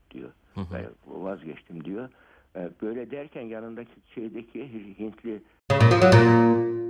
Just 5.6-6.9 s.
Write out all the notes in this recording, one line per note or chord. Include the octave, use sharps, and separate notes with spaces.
C#3
A#2
F3
F#3
A#2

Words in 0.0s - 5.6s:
diyor. Ben vazgeçtim diyor. Ee, Böyle derken yanındaki şeydeki Hintli